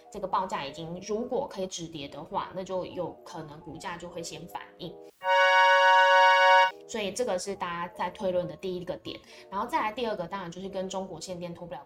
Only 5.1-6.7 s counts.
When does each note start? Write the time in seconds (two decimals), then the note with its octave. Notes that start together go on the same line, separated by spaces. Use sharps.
5.23 C#5 F#5 A#5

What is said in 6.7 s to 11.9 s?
所以这个是大家在推论的第一个点。然后再来第二个，当然就是跟中国限电脱不了。